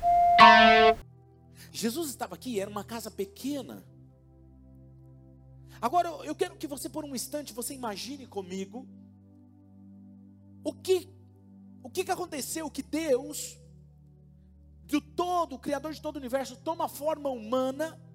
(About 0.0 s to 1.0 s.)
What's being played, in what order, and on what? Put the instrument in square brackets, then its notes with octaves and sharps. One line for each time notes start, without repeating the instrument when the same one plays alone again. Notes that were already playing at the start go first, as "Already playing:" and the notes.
[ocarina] F5
[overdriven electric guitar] A3 [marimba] A#5 C6 C#6